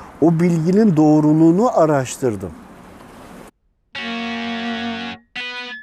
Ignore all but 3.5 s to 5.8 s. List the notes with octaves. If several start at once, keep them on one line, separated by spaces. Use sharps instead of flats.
A#3 C#4 F#4
B3 B4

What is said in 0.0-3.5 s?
o bilginin doğruluğunu araştırdım.